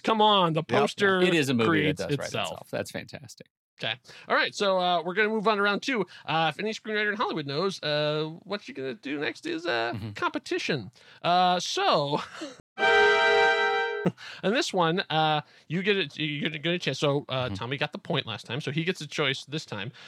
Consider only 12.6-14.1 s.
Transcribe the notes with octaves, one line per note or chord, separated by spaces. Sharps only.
G#4 A#4 E5 G5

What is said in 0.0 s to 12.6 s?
Come on. The poster It is a movie that creates does write itself. itself. That's fantastic. Okay. All right. So uh, we're going to move on to round two. Uh, if any screenwriter in Hollywood knows, uh, what you're going to do next is uh, Mm-hmm. competition. Uh, so,